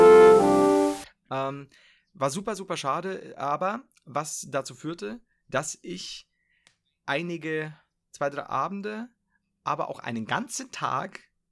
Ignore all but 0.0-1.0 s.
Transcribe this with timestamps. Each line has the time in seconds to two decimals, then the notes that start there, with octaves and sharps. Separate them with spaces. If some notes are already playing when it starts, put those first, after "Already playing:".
Already playing: C2 C3 F3 F4 A4
0.39 D4 G4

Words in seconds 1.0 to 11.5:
Ähm, war super, super schade, aber was dazu führte, dass ich einige, zwei, drei Abende, aber auch einen ganzen Tag